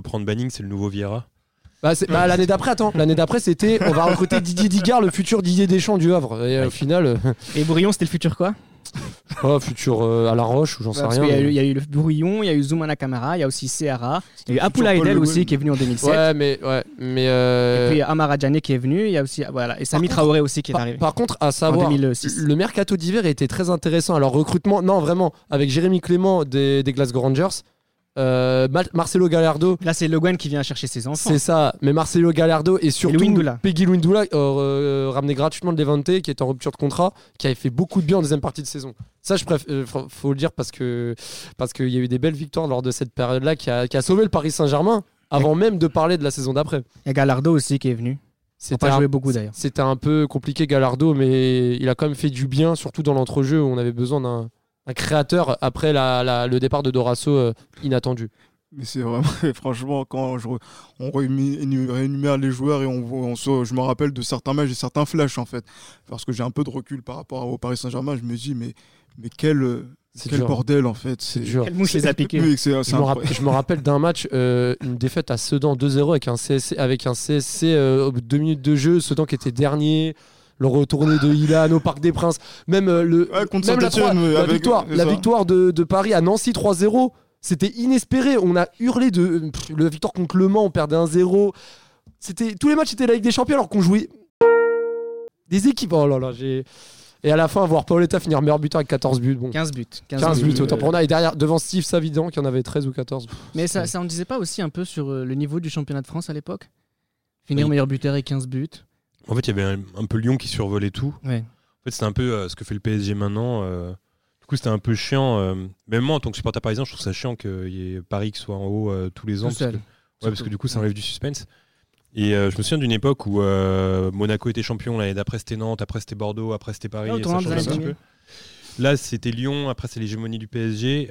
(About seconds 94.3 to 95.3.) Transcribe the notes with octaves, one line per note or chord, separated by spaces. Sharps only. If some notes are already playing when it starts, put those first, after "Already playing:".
A#4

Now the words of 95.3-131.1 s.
des équipes. Oh là là, j'ai et à la fin voir Paoletta finir meilleur buteur avec 14 buts. Bon, 15 buts. 15, 15 buts buts, autant euh, pour on a et derrière devant Steve Savidan qui en avait 13 ou 14. Mais ça, ça en disait pas aussi un peu sur euh, le niveau du championnat de France à l'époque? Finir Oui. meilleur buteur et 15 buts. En fait, il y avait un, un peu Lyon qui survolait tout. Ouais. En fait, c'était un peu euh, ce que fait le PSG maintenant. euh. Du coup, c'était un peu chiant. euh. Même moi, en tant que supporter parisien, je trouve ça chiant qu'il y ait Paris qui soit en haut euh, tous les ans. Tout parce seul. que- Ouais, parce que du coup, ça enlève du suspense. Et euh, je me souviens d'une époque où euh, Monaco était champion, l'année d'après c'était Nantes, après c'était Bordeaux, après c'était Paris. Et ça un années petit 2000. peu. Là, c'était Lyon, après c'est l'hégémonie du PSG.